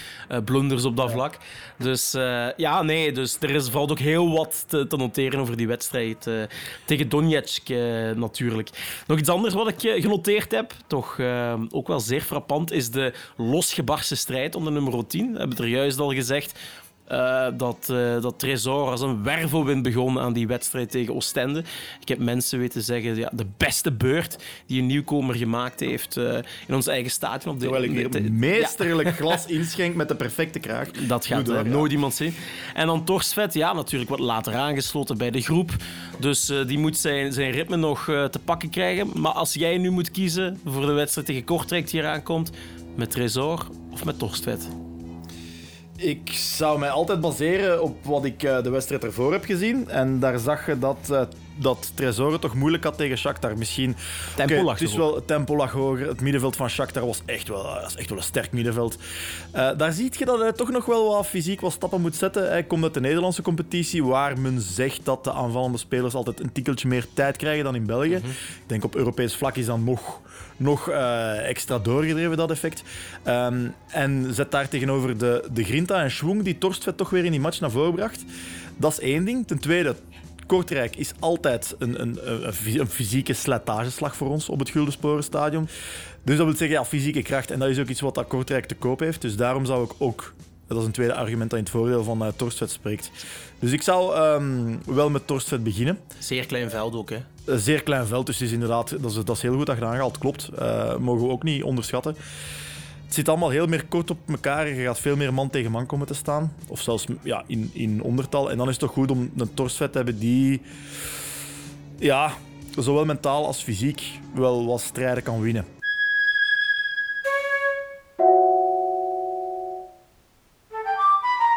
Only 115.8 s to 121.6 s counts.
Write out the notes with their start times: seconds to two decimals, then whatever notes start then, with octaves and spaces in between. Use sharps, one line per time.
115.82 G#6
117.25 C#5
118.19 F4 F#4 C#5 D#5 E5 F#5
120.71 A4
120.85 G5
120.97 D6
121.22 B5
121.39 A#5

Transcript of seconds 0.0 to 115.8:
eh, blunders op dat vlak. Dus eh, ja, nee, dus er is, valt ook heel wat te, te noteren over die wedstrijd tegen Donetsk natuurlijk. Nog iets anders wat ik genoteerd heb, toch ook wel zeer frappant, is de losgebarste strijd om de nummer 10. We hebben het er juist al gezegd. Eh, dat, eh dat Tresor als een wervelwind begon aan die wedstrijd tegen Oostende. Ik heb mensen weten zeggen, ja, de beste beurt die een nieuwkomer gemaakt heeft eh, in ons eigen stadion. Op de, Terwijl ik de- hier meesterlijk glas inschenk met de perfecte kraag. dat gaat Doe door, ja. nooit iemand zien. En dan Torstvet, ja, natuurlijk wat later aangesloten bij de groep. Dus die moet zijn, zijn ritme nog te pakken krijgen. Maar als jij nu moet kiezen voor de wedstrijd tegen Kortrijk die eraan komt, met Tresor of met Torstvet? Ik zou mij altijd baseren op wat ik eh, de wedstrijd ervoor heb gezien. En daar zag je dat, eh dat Tresor het toch moeilijk had tegen Shakhtar. Misschien... Tempo lag Het is wel, het tempo lag hoger. Het middenveld van Shakhtar was echt wel, is echt wel een sterk middenveld. Eh, daar zie je dat hij toch nog wel wat fysiek wat stappen moet zetten. Hij komt uit de Nederlandse competitie, waar men zegt dat de aanvallende spelers altijd een tikkeltje meer tijd krijgen dan in België. Mhm. Ik denk op Europees vlak is dat nog, nog eh, extra doorgedreven, dat effect. Ehm, en zet daar tegenover de, de grinta en schwung die Torstvet toch weer in die match naar voren bracht. Dat is één ding. Ten tweede, Kortrijk is altijd een, een, een, een fysieke slijtageslag voor ons op het Guldensporenstadion. Dus dat wil zeggen, ja, fysieke kracht. En dat is ook iets wat dat Kortrijk te koop heeft. Dus daarom zou ik ook... Dat is een tweede argument dat in het voordeel van uh, Torstvet spreekt. Dus ik zou ehm, wel met Torstvet beginnen. Zeer klein veld ook, hè. Een zeer klein veld, dus is inderdaad, dat is, dat is heel goed dat je dat aangehaald. Klopt, Eh, mogen we ook niet onderschatten. Het zit allemaal heel meer kort op elkaar. Je gaat veel meer man tegen man komen te staan. Of zelfs ja, in, in ondertal. En dan is het toch goed om een Torstvet te hebben die... Ja, zowel mentaal als fysiek wel wat strijden kan winnen.